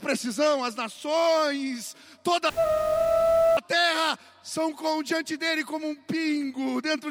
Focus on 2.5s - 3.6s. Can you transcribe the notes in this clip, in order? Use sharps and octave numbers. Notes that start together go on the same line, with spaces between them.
E5
D#5
E5